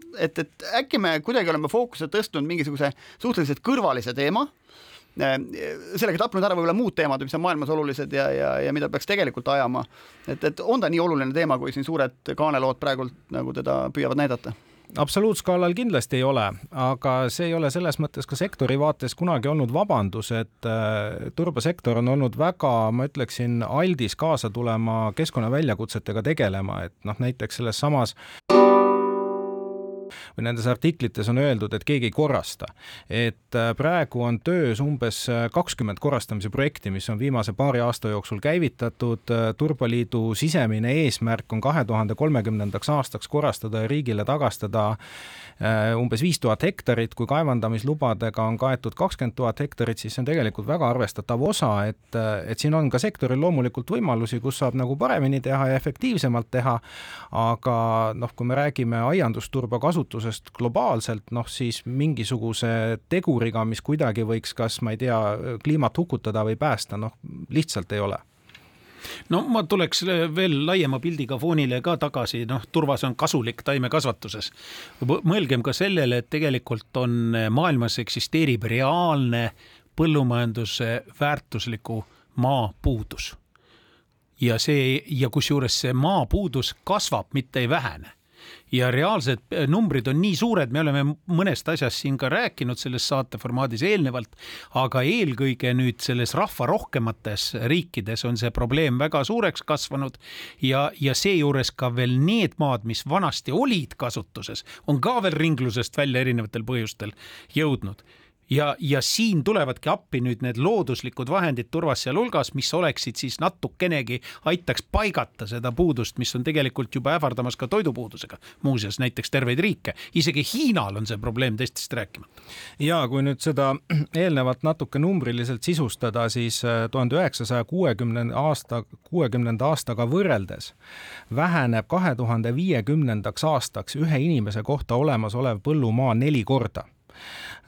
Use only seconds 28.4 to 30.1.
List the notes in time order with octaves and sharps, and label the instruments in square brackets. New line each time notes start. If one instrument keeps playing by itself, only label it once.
[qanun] G3 B3 D4 F#4